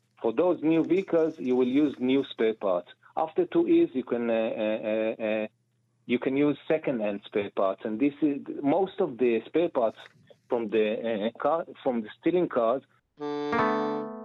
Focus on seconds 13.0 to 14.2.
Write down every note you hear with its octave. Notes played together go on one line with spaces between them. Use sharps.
D3
A#3
A3 B3